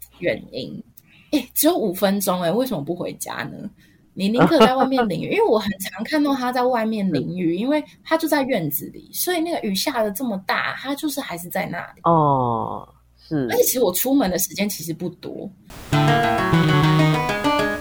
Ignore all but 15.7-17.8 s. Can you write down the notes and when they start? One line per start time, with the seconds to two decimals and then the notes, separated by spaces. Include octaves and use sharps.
15.92 A2 D3
16.08 A#3
16.23 A2
16.38 F#3
16.53 E3 F#3
16.63 D#3
16.69 D3 F#3
16.83 D#3 F#3
16.99 D#4
17.14 B3
17.29 G#3
17.44 D4
17.59 G#3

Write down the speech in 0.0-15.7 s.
原因？哎，只有五分钟，哎，为什么不回家呢？你宁可在外面淋雨， 因为我很常看到他在外面淋雨，因为他就在院子里，所以那个雨下的这么大，他就是还是在那里。哦，是而且其实我出门的时间其实不多，